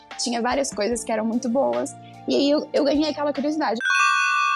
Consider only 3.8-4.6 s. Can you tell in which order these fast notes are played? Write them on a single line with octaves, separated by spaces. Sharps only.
G6 F#6 C#6 E7 D6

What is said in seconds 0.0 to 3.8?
tinha várias coisas que eram muito boas. E aí eu, eu ganhei aquela curiosidade.